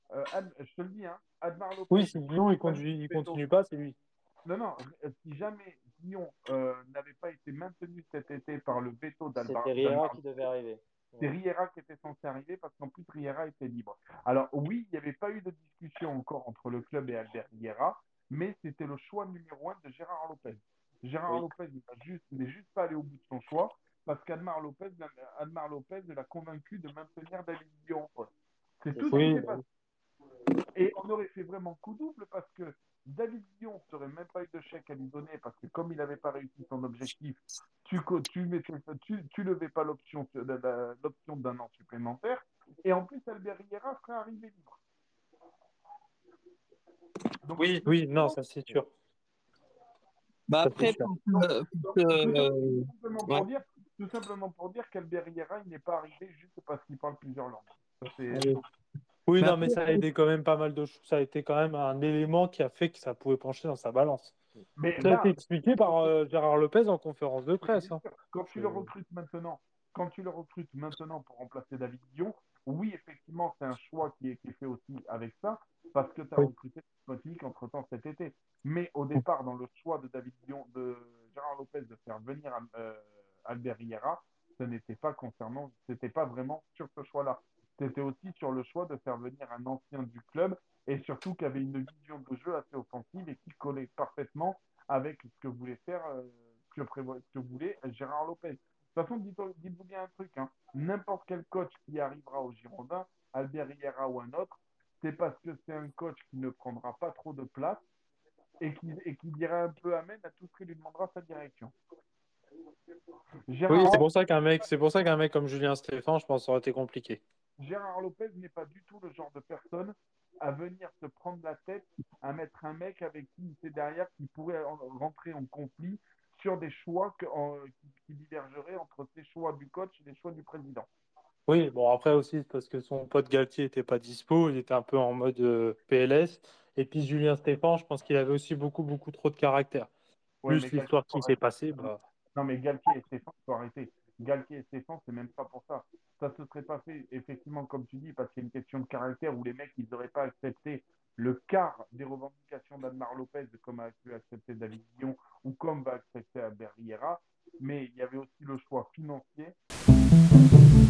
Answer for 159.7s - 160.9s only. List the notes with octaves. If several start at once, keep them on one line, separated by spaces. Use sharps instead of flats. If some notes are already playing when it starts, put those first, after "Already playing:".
C2 C3 G#3
E3
D3 E3 C4
B2 D3 D#3 F3
B1 C#3 A3